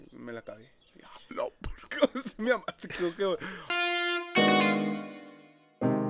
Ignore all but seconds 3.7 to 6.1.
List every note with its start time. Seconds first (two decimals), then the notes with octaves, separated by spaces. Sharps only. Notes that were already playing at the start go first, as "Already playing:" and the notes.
Already playing: F4
4.36 D#3 G#3 B3 D4 F#4
4.49 F#4
4.61 F4
5.81 C3 D#3 G#3 C4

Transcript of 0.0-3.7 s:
Me la acabé. Y, ah, No, ¿por qué? O sea, mi mamá se quedó que.